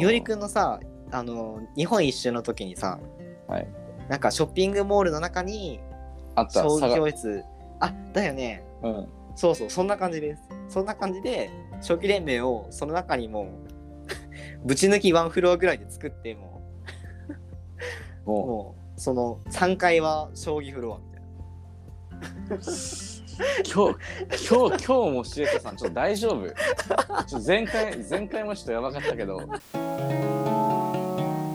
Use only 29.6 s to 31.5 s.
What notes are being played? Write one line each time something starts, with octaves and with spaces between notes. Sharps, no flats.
E3 C#4
C#3
D#4
G#3
A3
F#3
F#3
D#3